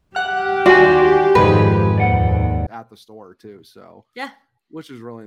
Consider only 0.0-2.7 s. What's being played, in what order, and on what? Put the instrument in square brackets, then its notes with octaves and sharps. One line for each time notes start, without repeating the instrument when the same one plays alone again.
[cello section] G4 [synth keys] F#5 F6
[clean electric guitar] D#2 G#5 [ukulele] F#4 [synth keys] D5 C6
[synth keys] F2 G#2 [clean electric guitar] D#3 F3 G#4 [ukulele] B4
[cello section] D#2 [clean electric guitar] D5 F#5